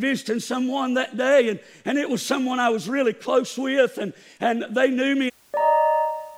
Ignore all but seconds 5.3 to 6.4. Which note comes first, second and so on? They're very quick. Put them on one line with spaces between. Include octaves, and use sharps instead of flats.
D5 A#5 D#5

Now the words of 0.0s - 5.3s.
visiting someone that day, and, and it was someone I was really close with, and, and they knew me,